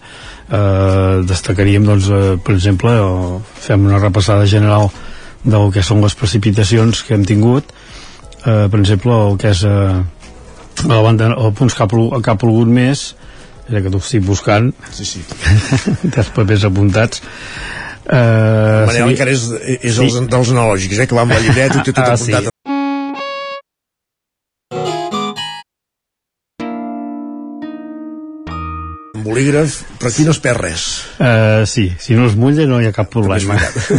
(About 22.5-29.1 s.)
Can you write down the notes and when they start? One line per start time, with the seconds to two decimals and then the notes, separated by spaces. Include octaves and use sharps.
22.67 C#4
23.15 C#5
24.71 F#2 B2
24.85 E4 F4 G#4
25.11 G#3 B3 D6
25.36 G#5 A#5 B5
26.60 A#3 D4 E4 F5
27.62 D#4
28.47 E2 A#4 D6 D#6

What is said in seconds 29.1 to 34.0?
amb bolígraf, però aquí no es perd res. Uh, sí, si no es mulla no hi ha cap problema